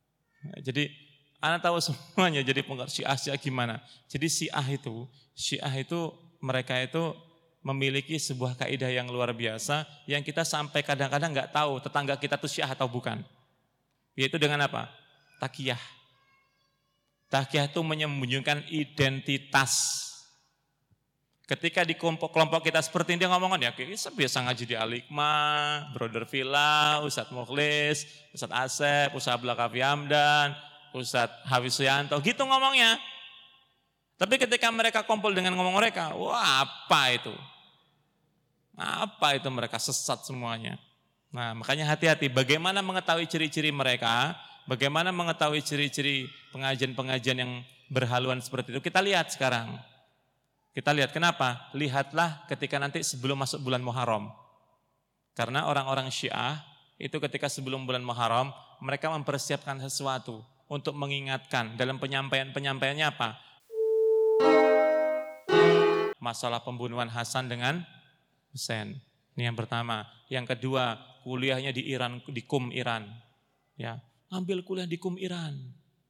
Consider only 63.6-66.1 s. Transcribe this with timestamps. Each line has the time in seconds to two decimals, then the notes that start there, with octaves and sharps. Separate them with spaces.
63.72 A4
64.40 C4 D#4
65.49 E3 A3 F#4 G#4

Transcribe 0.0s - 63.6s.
Jadi Ana tahu semuanya jadi pengerti Syiah, Syiah gimana. Jadi Syiah itu, Syiah itu mereka itu memiliki sebuah kaidah yang luar biasa yang kita sampai kadang-kadang nggak tahu tetangga kita tuh syiah atau bukan. Yaitu dengan apa? Takiyah. Takiyah itu menyembunyikan identitas. Ketika di kelompok-kelompok kita seperti ini dia ngomongin ya, kita biasa ngaji di Alikma, Brother Villa, Ustadz Mukhlis, Ustadz Asep, Ustadz Abdullah Kafi Hamdan, Ustadz Hafiz Suyanto, gitu ngomongnya. Tapi ketika mereka kumpul dengan ngomong mereka, wah apa itu? Apa itu mereka sesat semuanya? Nah makanya hati-hati bagaimana mengetahui ciri-ciri mereka, bagaimana mengetahui ciri-ciri pengajian-pengajian yang berhaluan seperti itu. Kita lihat sekarang. Kita lihat kenapa? Lihatlah ketika nanti sebelum masuk bulan Muharram. Karena orang-orang Syiah itu ketika sebelum bulan Muharram mereka mempersiapkan sesuatu untuk mengingatkan dalam penyampaian-penyampaiannya apa?